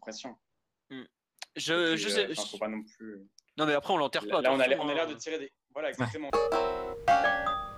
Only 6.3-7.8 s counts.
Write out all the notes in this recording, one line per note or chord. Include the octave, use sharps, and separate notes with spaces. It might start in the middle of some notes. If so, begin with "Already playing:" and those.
G#4 A#4 C#5 D5
F#3 C4 E4
C#4 D4 G4 F5
D5 G5 D6
D#6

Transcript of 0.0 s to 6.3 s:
pression. Hmm. Je, je sais. faut pas non plus. Non, mais après on l'enterre pas. Là, on a l'air de hein. tirer des voilà, exactement.